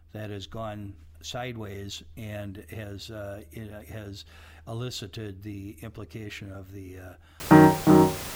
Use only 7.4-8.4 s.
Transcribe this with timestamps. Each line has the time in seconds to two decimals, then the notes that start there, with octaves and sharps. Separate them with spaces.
7.51 F#2 D#3
7.87 F#2 D#3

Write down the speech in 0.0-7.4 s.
that has gone sideways and has uh, has elicited the implication of the uh,